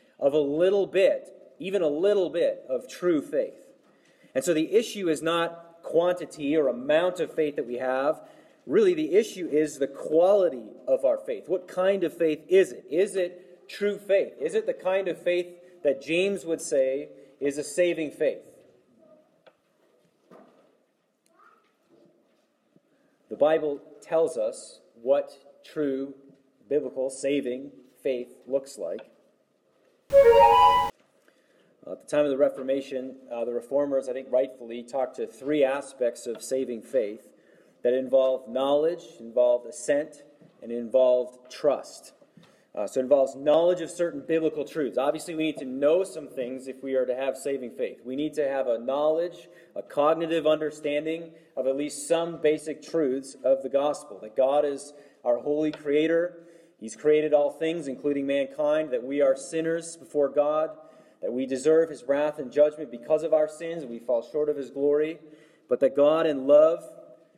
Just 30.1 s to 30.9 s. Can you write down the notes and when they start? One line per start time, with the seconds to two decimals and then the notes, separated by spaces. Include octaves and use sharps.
30.14 C#5
30.23 A#4
30.32 A#5
30.41 G#5
30.50 B5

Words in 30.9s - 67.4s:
At the time of the Reformation, uh, the reformers, I think rightfully, talked to three aspects of saving faith that involved knowledge, involved assent, and involved trust. Uh, so it involves knowledge of certain biblical truths. Obviously, we need to know some things if we are to have saving faith. We need to have a knowledge, a cognitive understanding of at least some basic truths of the gospel that God is our holy creator. He's created all things, including mankind, that we are sinners before God, that we deserve his wrath and judgment because of our sins, we fall short of his glory, but that God, in love,